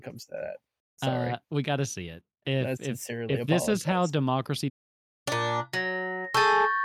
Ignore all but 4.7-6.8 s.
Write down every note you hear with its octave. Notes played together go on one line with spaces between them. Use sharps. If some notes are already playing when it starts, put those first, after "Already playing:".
A#2 D4
F#3 A#6
G#4 A4 C#6 G6 A6